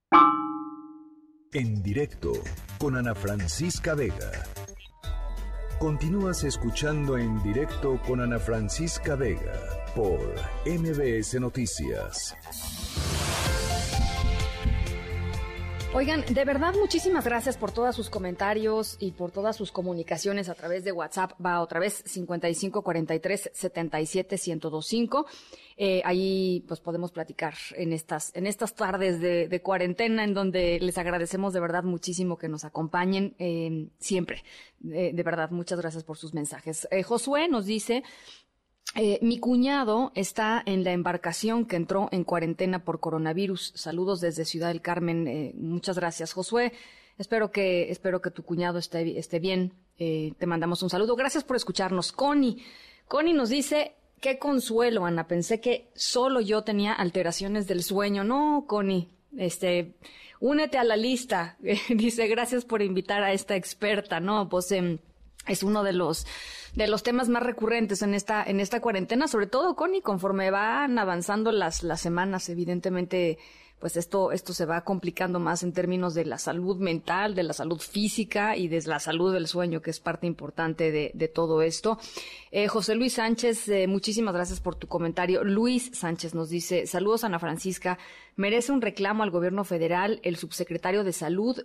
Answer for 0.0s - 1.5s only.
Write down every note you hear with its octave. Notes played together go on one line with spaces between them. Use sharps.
D4 D#4 G#5 C6 D6 E6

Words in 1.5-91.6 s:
en directo con Ana Francisca Vega. Continúas escuchando en directo con Ana Francisca Vega por MBS Noticias. Oigan, de verdad muchísimas gracias por todos sus comentarios y por todas sus comunicaciones a través de WhatsApp. Va otra vez 55 43 77 1025. Eh, ahí pues podemos platicar en estas en estas tardes de, de, cuarentena en donde les agradecemos de verdad muchísimo que nos acompañen eh, siempre. Eh, de verdad muchas gracias por sus mensajes. Eh, Josué nos dice eh, mi cuñado está en la embarcación que entró en cuarentena por coronavirus. Saludos desde Ciudad del Carmen. Eh, muchas gracias, Josué. Espero que, espero que tu cuñado esté, esté bien. Eh, te mandamos un saludo. Gracias por escucharnos. Connie. Connie nos dice, qué consuelo, Ana. Pensé que solo yo tenía alteraciones del sueño. No, Connie. Este, únete a la lista. dice, gracias por invitar a esta experta. No, pues, eh, es uno de los de los temas más recurrentes en esta en esta cuarentena, sobre todo Connie, conforme van avanzando las las semanas, evidentemente pues esto esto se va complicando más en términos de la salud mental, de la salud física y de la salud del sueño, que es parte importante de, de todo esto. Eh, José Luis Sánchez, eh, muchísimas gracias por tu comentario. Luis Sánchez nos dice, saludos Ana Francisca, merece un reclamo al gobierno federal. El subsecretario de Salud